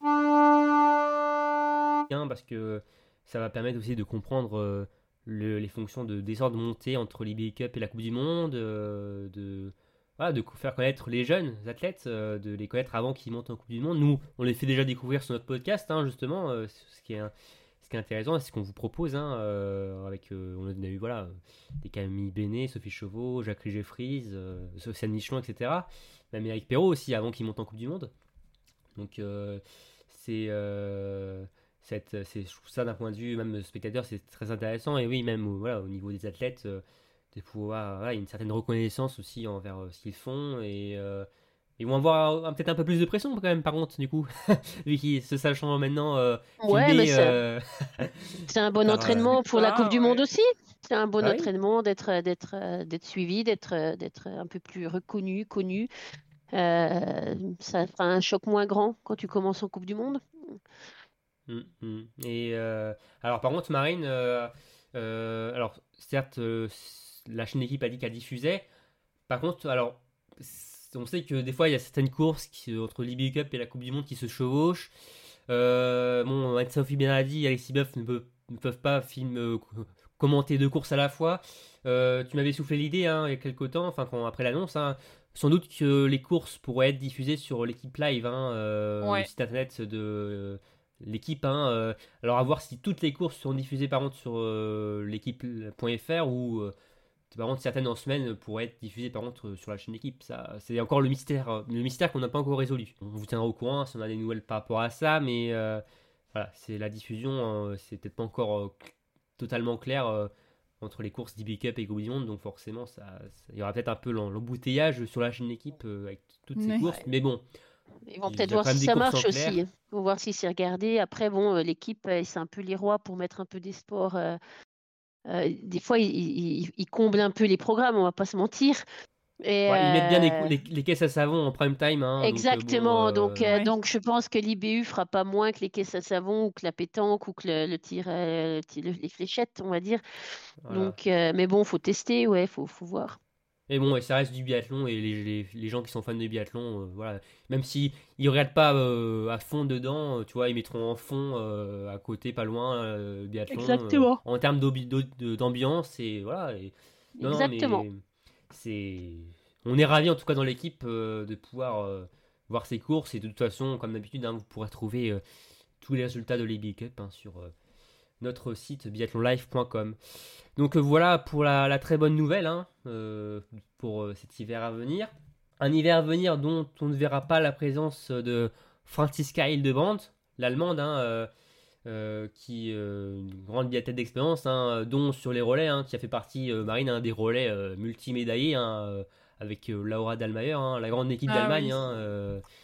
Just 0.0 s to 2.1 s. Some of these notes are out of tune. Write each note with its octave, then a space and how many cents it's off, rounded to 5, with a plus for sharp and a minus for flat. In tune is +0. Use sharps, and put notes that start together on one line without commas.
D4 +5